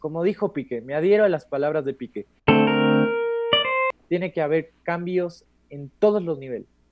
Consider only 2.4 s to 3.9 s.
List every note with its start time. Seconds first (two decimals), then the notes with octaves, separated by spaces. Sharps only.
2.48 D3 A3 C4 A4
2.67 A#4
3.53 D5
3.65 C5